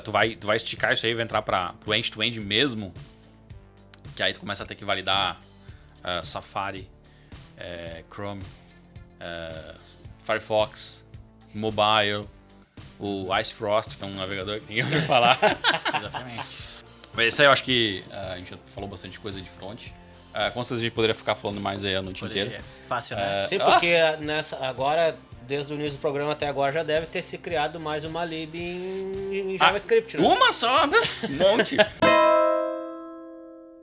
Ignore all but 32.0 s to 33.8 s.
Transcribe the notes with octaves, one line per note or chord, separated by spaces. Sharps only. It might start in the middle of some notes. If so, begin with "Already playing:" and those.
E4 C5 D#5